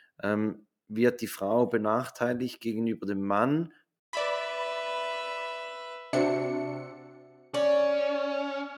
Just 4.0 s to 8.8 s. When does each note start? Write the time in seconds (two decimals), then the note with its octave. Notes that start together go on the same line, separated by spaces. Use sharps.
4.13 B4 D5 E5 B5
6.13 C3 D4 F#4 C5 E5 C#7
7.54 C#4 D5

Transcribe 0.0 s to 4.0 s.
ähm, wird die Frau benachteiligt gegenüber dem Mann,